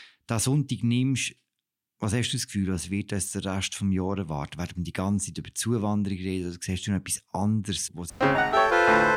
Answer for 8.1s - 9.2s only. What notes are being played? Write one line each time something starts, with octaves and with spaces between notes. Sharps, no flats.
C#3 C4
G#1 F#5 A#5
G4 A4 C#5 E5 G5
F4 A4 B4 C5
D2 A2